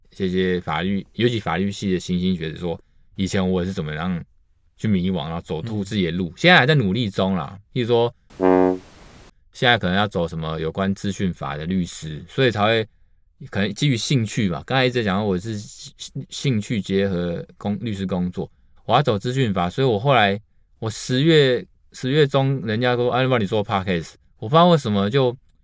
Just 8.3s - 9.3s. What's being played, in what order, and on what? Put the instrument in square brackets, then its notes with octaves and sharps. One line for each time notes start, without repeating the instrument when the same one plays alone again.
[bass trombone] F#2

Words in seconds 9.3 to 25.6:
现在可能要走什么有关资讯法的律师，所以才会可能基于兴趣吧。刚才一直讲，我是兴趣结合工律师工作，我要走资讯法，所以我后来 我十月十月中，人家说哎，帮你做 podcast，我不知道为什么就